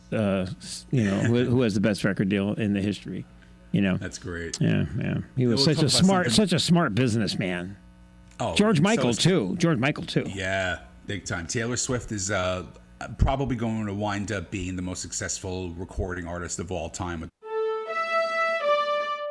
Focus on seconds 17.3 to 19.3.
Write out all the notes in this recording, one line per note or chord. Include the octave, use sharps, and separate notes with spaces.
A4
E5
D5